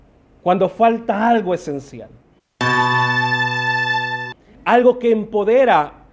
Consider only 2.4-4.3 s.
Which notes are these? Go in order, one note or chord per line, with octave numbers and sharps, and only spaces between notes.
B2 A5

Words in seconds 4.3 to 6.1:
algo que empodera